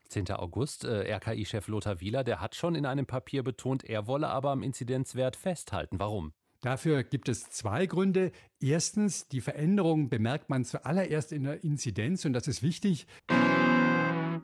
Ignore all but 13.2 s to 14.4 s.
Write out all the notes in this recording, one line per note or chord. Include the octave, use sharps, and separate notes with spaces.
B2 E3 F#3 B3 C#4 C5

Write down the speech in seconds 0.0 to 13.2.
10. August, äh, RKI-Chef Lothar Wieler, der hat schon in einem Papier betont, er wolle aber am Inzidenzwert festhalten. Warum? Dafür gibt es zwei Gründe. Erstens, die Veränderung bemerkt man zuallererst in der Inzidenz und das ist wichtig,